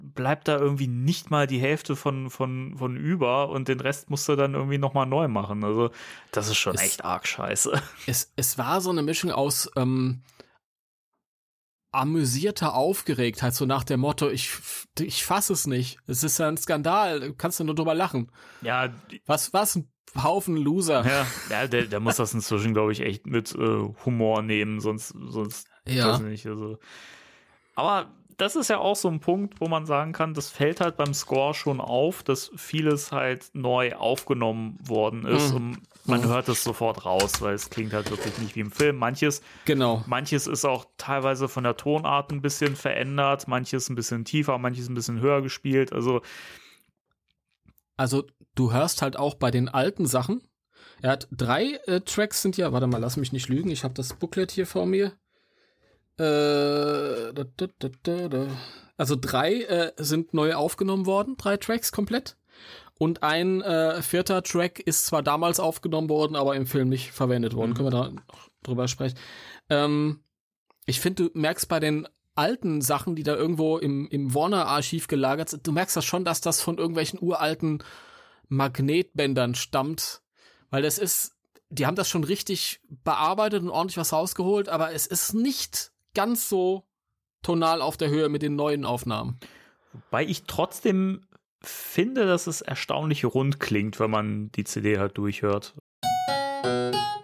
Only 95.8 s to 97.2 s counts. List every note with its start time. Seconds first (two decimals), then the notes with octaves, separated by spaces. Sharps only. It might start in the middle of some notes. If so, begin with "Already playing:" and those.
96.03 F#5
96.28 C#4
96.64 B2
96.93 G#4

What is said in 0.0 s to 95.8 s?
bleibt da irgendwie nicht mal die Hälfte von, von, von über und den Rest musst du dann irgendwie nochmal neu machen. Also, das ist schon Es- echt arg scheiße. es, es war so eine Mischung aus ähm, amüsierter Aufgeregtheit, so nach dem Motto, ich, ich fass es nicht. Es ist ja ein Skandal, du kannst du nur drüber lachen. Ja, Was, was ein Haufen Loser. Ja, ja der, der muss das inzwischen, glaube ich, echt mit äh, Humor nehmen, sonst, sonst Ja. weiß ich nicht. Also. Aber das ist ja auch so ein Punkt, wo man sagen kann, das fällt halt beim Score schon auf, dass vieles halt neu aufgenommen worden ist Mhm. und man hört es sofort raus, weil es klingt halt wirklich nicht wie im Film. Manches, Genau. manches ist auch teilweise von der Tonart ein bisschen verändert, manches ein bisschen tiefer, manches ein bisschen höher gespielt. Also also du hörst halt auch bei den alten Sachen. Er hat drei äh, Tracks sind ja, warte mal, lass mich nicht lügen, ich habe das Booklet hier vor mir. Äh, da, da, da. Also drei äh, sind neu aufgenommen worden, drei Tracks komplett. Und ein äh, vierter Track ist zwar damals aufgenommen worden, aber im Film nicht verwendet worden. Mhm. Können wir da noch drüber sprechen? Ähm, ich finde, du merkst bei den alten Sachen, die da irgendwo im, im Warner-Archiv gelagert sind, du merkst das schon, dass das von irgendwelchen uralten Magnetbändern stammt. Weil das ist, die haben das schon richtig bearbeitet und ordentlich was rausgeholt, aber es ist nicht ganz so tonal auf der Höhe mit den neuen Aufnahmen. Wobei ich trotzdem finde, dass es erstaunlich rund klingt, wenn man die CD halt durchhört.